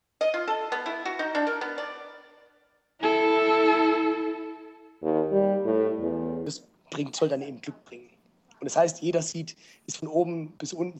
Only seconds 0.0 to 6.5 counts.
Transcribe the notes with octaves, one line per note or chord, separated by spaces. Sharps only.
D#5
F4
A4
B3
E4
F#4
D#4
D4
A#4
B3
D5
E4 A4
D#2
G3
A2
E2